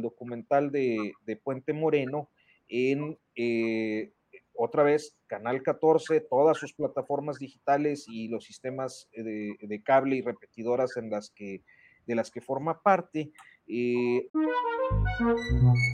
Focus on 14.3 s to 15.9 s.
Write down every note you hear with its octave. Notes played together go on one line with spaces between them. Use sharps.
D#4
B4
A#4
C5
G#1
F#5
A#3
B6
B1
B2
C#7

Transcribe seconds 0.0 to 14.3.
documental de, Puente Moreno en eh, otra vez Canal 14, todas sus plataformas digitales y los sistemas de, cable y repetidoras en las que, de las que forma parte, eh,